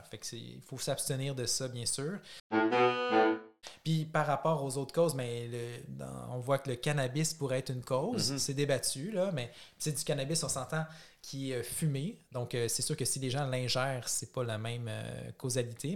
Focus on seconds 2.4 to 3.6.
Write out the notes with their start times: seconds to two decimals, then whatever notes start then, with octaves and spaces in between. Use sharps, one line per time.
2.52 A2
2.71 B2 B3
3.11 A2